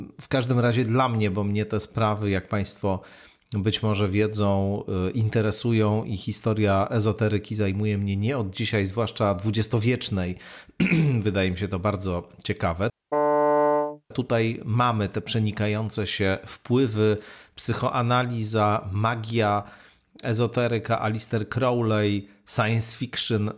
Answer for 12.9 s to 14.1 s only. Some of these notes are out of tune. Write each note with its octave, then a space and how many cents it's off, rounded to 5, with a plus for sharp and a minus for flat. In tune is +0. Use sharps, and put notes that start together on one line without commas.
D3 +15